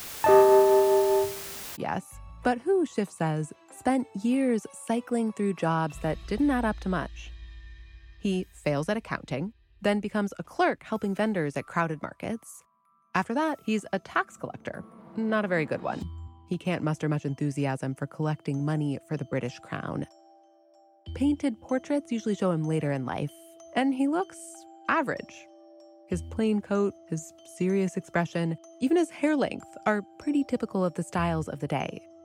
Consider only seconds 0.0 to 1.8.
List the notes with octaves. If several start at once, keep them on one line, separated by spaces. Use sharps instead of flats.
G4 D#5 A5